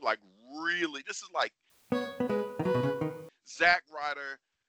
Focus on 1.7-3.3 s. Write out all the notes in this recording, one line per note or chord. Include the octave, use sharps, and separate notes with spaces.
B3 C#5
B3
G#3 B4
D#3
F#3 B4
B2
C#3
D#3